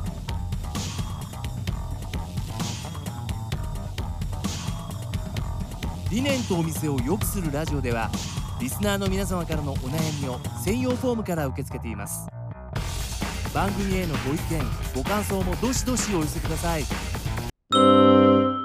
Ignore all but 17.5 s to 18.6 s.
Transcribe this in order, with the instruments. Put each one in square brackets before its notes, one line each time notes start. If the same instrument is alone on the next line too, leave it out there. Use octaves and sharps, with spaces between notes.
[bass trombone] G2 [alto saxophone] C4 [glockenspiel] E6 G7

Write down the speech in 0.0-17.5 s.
理念とお店を良くするラジオではリスナーの皆様からのお悩みを専用フォームから受け付けています番組へのご意見ご感想もどしどしお寄せください。